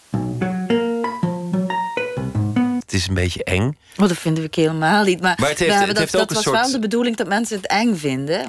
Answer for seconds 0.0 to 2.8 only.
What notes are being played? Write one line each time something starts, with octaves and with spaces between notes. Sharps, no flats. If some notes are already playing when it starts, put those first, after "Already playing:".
B1
F#3
A#3
B5
F3
F#3
A#5
B4
C2
G#2
B3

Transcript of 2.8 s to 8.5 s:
Het is een beetje eng. Oh, dat vinden we helemaal niet. Maar, maar het heeft, het dat, heeft dat ook was een soort... wel de bedoeling dat mensen het eng vinden.